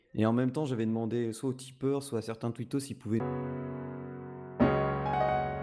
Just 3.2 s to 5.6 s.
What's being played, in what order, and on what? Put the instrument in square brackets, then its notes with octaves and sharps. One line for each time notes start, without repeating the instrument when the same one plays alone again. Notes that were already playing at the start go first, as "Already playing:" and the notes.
Already playing: [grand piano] F#2 C#3 F#3 B3 C#5
C#2 C#3 F#3 C#4 D#5
G#5
F#5
D#5
F#5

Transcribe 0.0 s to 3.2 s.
Et en même temps, j'avais demandé soit aux tipeurs, soit à certains tweetos s'ils pouvaient